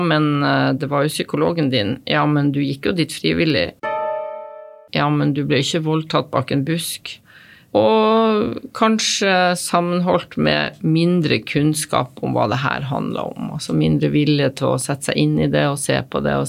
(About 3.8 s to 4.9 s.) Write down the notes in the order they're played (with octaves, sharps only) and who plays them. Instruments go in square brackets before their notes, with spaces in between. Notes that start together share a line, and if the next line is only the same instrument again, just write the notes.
[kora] A4 D5 D#5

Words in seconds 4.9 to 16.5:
Ja, men du ble ikke voldtatt bak en busk. Og kanskje sammenholdt med mindre kunnskap om hva det her handla om. Altså mindre vilje til å sette seg inn i det og se på det og